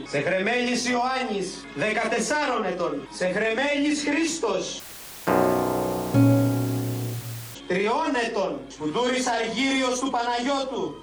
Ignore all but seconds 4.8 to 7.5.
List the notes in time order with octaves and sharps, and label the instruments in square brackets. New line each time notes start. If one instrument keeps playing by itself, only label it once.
[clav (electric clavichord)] B1 F#2 F3
[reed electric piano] A#2 [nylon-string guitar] C#4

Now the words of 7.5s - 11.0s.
Τριών ετών. Σκουντούρης Αργύριος του Παναγιώτου.